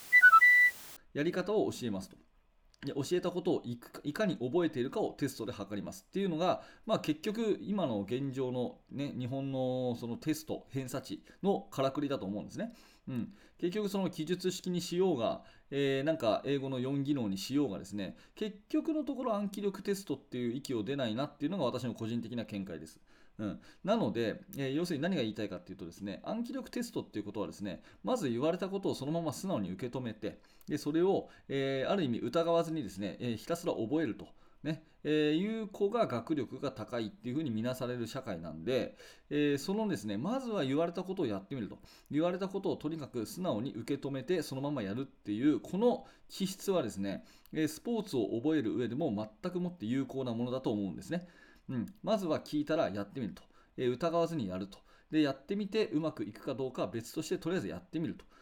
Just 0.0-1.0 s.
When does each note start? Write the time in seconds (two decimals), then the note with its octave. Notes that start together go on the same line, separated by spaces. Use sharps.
0.13 B6
0.22 F#6
0.32 E6
0.41 B6